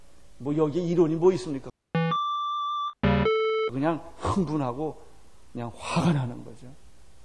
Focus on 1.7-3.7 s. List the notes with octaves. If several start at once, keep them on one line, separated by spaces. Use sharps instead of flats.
E3
D6
D#2 C#3 G3
A4